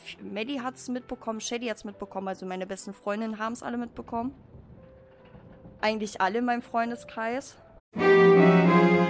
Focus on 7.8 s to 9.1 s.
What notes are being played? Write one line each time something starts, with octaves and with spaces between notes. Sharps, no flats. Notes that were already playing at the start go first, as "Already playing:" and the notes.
F3 A3 B3 D#4 G4
F3 F#3 C#4 D#4 F#4 E5
F4 G#4 C5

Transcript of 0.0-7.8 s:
Maddie hat es mitbekommen, Shady hat es mitbekommen, also meine besten Freundinnen haben es alle mitbekommen. Eigentlich alle in meinem Freundeskreis,